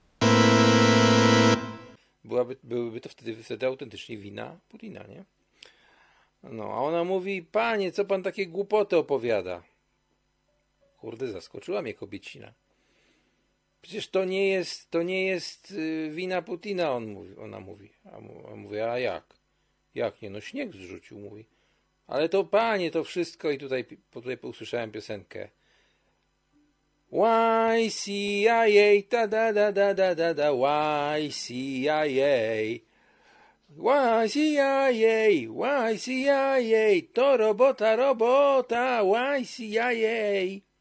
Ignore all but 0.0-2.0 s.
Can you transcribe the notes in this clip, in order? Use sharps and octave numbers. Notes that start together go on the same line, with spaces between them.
A2 A#3 C4 E4 B4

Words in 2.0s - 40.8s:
Byłaby, byłyby to wtedy, wtedy autentycznie wina Putina, nie? No, a ona mówi, panie, co pan takie głupoty opowiada? Kurde, zaskoczyła mnie kobiecina. Przecież to nie jest, to nie jest y, wina Putina, on mówi, ona mówi. A, a mówię, a jak? Jak nie? No śnieg zrzucił, mówi. Ale to panie, to wszystko i tutaj, tutaj usłyszałem piosenkę. YCIA, ta da da da da da da, YCIA. YCIA, YCIA, to robota, robota, YCIA.